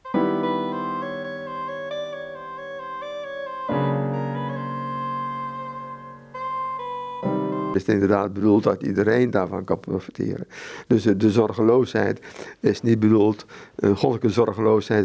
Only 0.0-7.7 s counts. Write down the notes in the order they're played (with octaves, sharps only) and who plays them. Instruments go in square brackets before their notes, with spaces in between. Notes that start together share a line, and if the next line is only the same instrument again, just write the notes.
[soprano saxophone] C5
[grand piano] D#3 G3 B3 E4 G4 [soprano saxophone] B4
[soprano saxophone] B4
C5
C#5
C#5
C5
C#5
D5
C#5
C5
C#5
C5
D5
C#5
C5
[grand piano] C#3 F#3 A#3 D4 [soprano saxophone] B4
[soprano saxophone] A#4
B4
C#5
C5
C5
B4
[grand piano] C3 D#3 G3 [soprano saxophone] B4
[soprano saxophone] C5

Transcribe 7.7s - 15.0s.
is het inderdaad bedoeld dat iedereen daarvan kan profiteren. Dus de zorgeloosheid is niet bedoeld, goddelijke zorgeloosheid